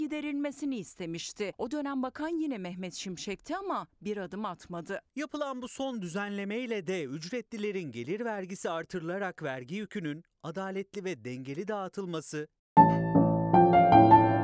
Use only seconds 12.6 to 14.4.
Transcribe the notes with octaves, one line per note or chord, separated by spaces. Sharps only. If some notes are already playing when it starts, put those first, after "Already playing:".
A1 A5
A1
F3 G5
F5
A2 G5
A5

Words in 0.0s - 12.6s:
giderilmesini istemişti. O dönem bakan yine Mehmet Şimşek'ti ama bir adım atmadı. Yapılan bu son düzenlemeyle de ücretlilerin gelir vergisi artırılarak vergi yükünün adaletli ve dengeli dağıtılması